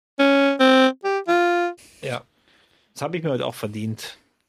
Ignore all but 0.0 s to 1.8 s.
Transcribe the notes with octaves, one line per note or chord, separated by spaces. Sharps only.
C#4
C4
G4
F4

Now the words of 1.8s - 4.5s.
Ja. Das habe ich mir heute auch verdient.